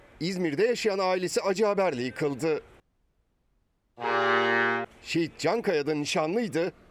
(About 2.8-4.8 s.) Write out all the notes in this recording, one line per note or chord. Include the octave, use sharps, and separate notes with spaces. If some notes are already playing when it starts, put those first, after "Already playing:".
A#2 G4 G#4